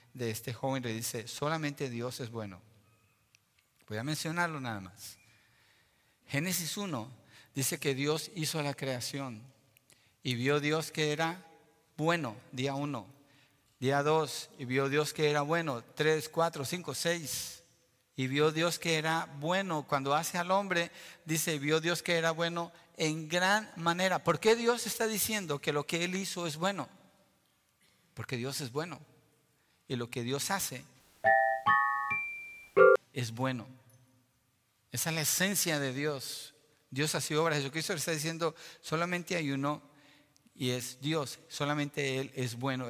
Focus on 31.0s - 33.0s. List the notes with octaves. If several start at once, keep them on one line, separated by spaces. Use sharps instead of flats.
E5 G5 A6 A#6
G#5 C#6 D#6 A6 A#6
D7
G4 A4 B4 C5 D6 F6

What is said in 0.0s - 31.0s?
de este joven. Le dice, solamente Dios es bueno. Voy a mencionarlo nada más. Génesis 1 dice que Dios hizo la creación y vio Dios que era bueno, día uno. Día dos, y vio Dios que era bueno. Tres, cuatro, cinco, seis. Y vio Dios que era bueno. Cuando hace al hombre, dice, vio Dios que era bueno en gran manera. ¿Por qué Dios está diciendo que lo que Él hizo es bueno? Porque Dios es bueno. Y lo que Dios hace